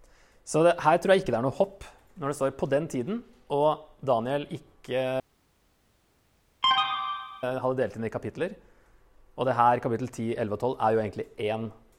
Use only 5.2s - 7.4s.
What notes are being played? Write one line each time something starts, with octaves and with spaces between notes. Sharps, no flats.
C6
G5
D#6
D6